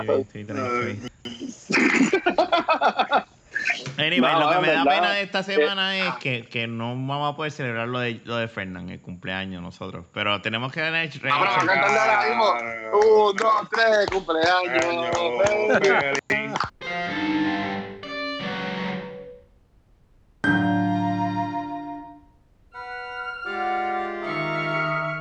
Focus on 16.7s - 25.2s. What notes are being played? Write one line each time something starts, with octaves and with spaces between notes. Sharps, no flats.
F#4 C5 F5 D#6
G2 D4 D#4 A4
F5 G5 C6
G4
C#4 D5
C#2 F#3 B4 C#5
A2 F#3 D4 F4 A#5 G6
B4 F#5 F6
G#3 F4 G4 D5 F#5 D6
D#3 G#4 E5 A#5 C#6 F6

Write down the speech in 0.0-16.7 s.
pues. Anyway, No, lo que me da verdad, pena de esta eh, semana es que, que no vamos a poder celebrar lo de, lo de Fernán, el cumpleaños nosotros. Pero tenemos que ganar el Vamos a cantarle ahora mismo. Un, dos, tres, cumpleaños. Año,